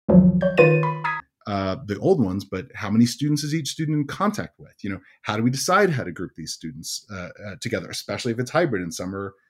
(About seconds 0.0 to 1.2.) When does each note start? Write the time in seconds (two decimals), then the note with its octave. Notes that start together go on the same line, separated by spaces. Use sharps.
0.08 C#2 F#2 D#3 F3 F#3
0.41 C#5 G6
0.57 D#3 F4 B4 C#5 A6 D#7
0.83 B5
1.04 A#5 D#6 G#6 B6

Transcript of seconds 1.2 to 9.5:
uh, the old ones, but how many students is each student in contact with? You know, how do we decide how to group these students uh, uh, together, especially if it's hybrid and some are